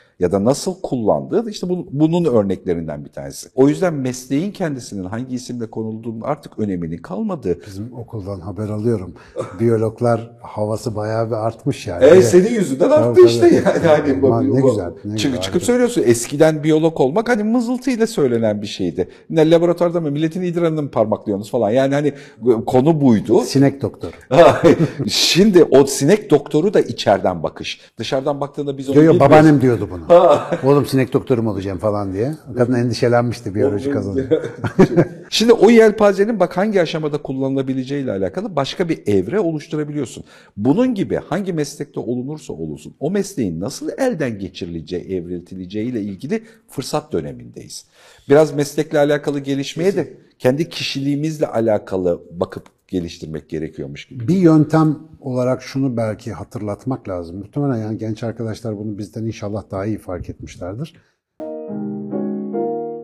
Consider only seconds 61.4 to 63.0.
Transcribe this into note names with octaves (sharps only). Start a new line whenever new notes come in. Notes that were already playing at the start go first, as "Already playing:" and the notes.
Already playing: A#3 D#4 A#4 D#5
C3 D#3 G#3
D#3 G#3 C#4 F#4 C#5
D#3 A#3 F4 A#4 F5